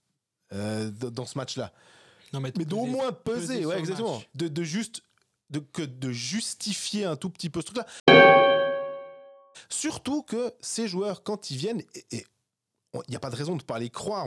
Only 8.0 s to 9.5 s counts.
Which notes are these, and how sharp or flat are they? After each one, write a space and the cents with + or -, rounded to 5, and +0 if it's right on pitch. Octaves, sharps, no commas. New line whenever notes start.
C#5 +0 G5 +0